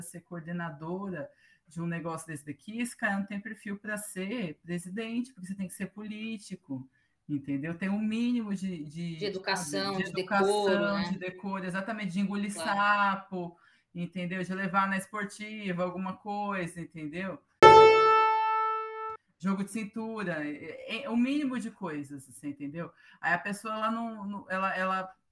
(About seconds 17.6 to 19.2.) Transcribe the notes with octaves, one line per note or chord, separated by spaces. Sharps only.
A4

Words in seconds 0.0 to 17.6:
ser coordenadora de um negócio desse daqui, esse cara não tem perfil para ser presidente, porque você tem que ser político entendeu? Tem um mínimo de, de, de educação, de, de, educação, decoro, né? de decoro, exatamente, de engolir claro. sapo, entendeu? De levar na esportiva alguma coisa, entendeu?